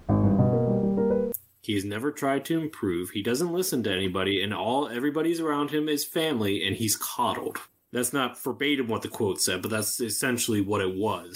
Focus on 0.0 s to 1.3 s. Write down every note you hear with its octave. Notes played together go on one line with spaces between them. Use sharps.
G#1
G2
B2
A#3
G3
G3
A#3 A#4
B4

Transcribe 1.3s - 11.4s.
He's never tried to improve. He doesn't listen to anybody, and all everybody's around him is family, and he's coddled. That's not verbatim what the quote said, but that's essentially what it was.